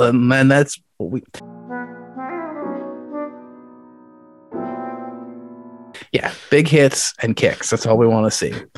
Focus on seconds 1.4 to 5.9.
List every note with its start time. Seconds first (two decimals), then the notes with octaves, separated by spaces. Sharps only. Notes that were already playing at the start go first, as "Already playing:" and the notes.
Already playing: A#2 F3 G#3
1.67 B3
2.15 C4
2.29 F4
2.38 E4
2.46 D#4
2.54 D4
2.62 F#3 B3 C#4 D#4
3.09 D4
4.52 A#2 F#3 B3 C4 E4 A4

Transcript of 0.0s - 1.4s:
And then that's we